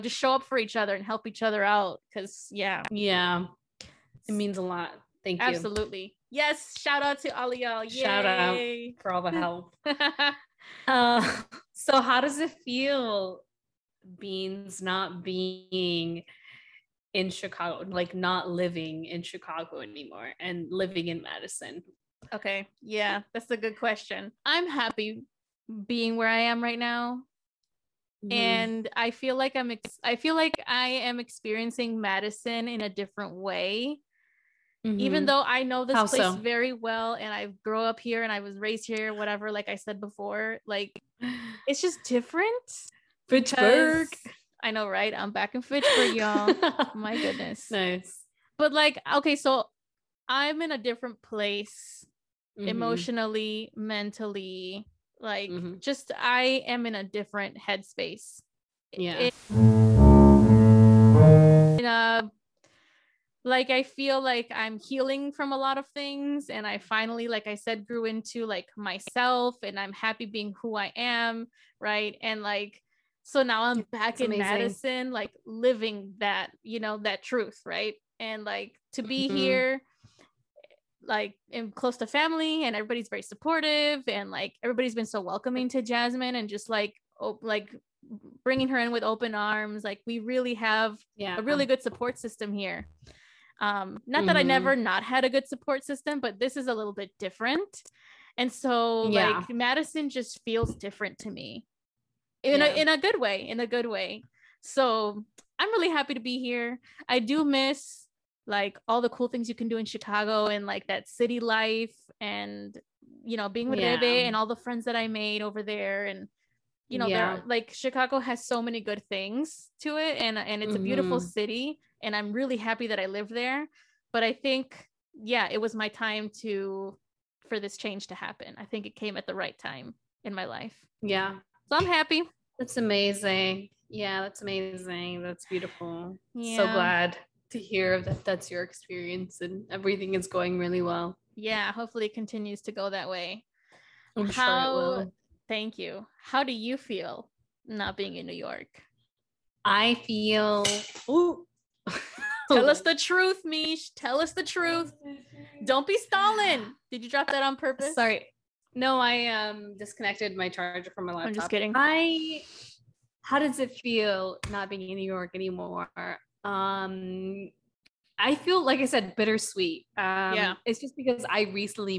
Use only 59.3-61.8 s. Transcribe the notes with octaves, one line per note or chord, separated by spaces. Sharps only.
A2
C#2
A2
D#3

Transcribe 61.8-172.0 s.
In a like I feel like I'm healing from a lot of things and I finally like I said grew into like myself and I'm happy being who I am, right? And like so now I'm back That's in amazing. Madison like living that, you know, that truth, right? And like to be Mhm. here like in close to family and everybody's very supportive and like everybody's been so welcoming to Jasmine and just like op- like bringing her in with open arms like we really have yeah. a really good support system here um not that i Mhm. never not had a good support system but this is a little bit different and so Yeah. like madison just feels different to me in Yeah. a in a good way in a good way so i'm really happy to be here i do miss like all the cool things you can do in chicago and like that city life and you know being with Yeah. Rebe and all the friends that i made over there and you know Yeah. like chicago has so many good things to it and and it's a beautiful Mhm. city and i'm really happy that i live there but i think yeah it was my time to for this change to happen i think it came at the right time in my life Yeah. so i'm happy That's amazing. Yeah, that's amazing. That's beautiful. So glad to hear that that's your experience and everything is going really well. yeah hopefully it continues to go that way I'm How- sure it will. thank you how do you feel not being in new york I feel. Ooh. tell us the truth mish tell us the truth don't be stalling did you drop that on purpose Sorry. No, I um disconnected my charger from my laptop. I'm just kidding. I how does it feel not being in New York anymore? Um I feel like I said bittersweet. Um Yeah. it's just because I recently